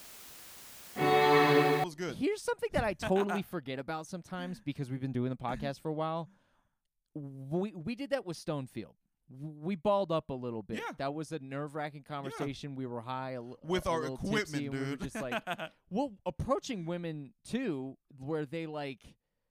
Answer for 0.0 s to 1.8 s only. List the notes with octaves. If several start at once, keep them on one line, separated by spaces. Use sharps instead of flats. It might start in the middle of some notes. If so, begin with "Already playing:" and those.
D3 F#4